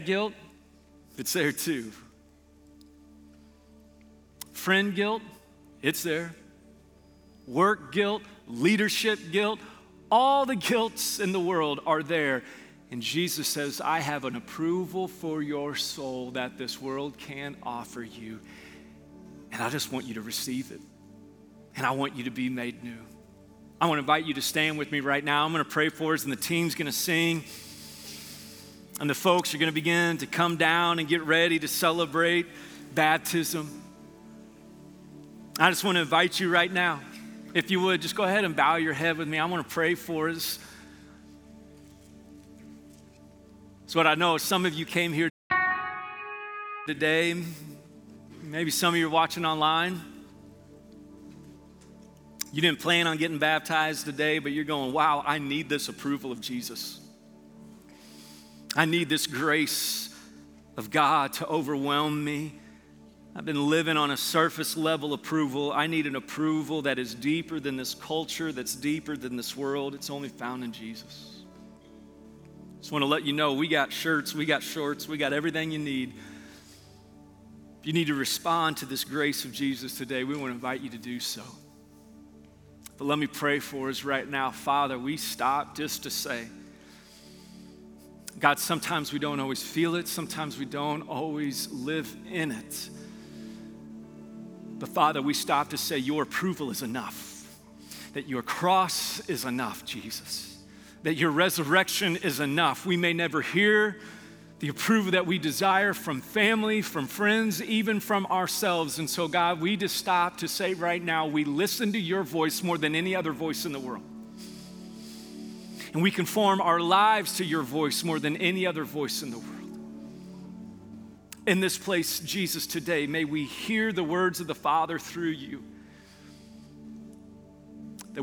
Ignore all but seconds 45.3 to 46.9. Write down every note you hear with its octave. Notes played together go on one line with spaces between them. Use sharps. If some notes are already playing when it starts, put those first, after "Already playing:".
F#4
G#4